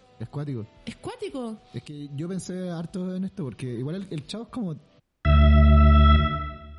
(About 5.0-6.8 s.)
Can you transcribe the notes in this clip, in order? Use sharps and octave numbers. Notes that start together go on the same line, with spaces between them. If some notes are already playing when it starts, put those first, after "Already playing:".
D2 E5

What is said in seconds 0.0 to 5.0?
es cuático. Es cuático. Es que yo pensé harto en esto porque igual el, el Chavo es como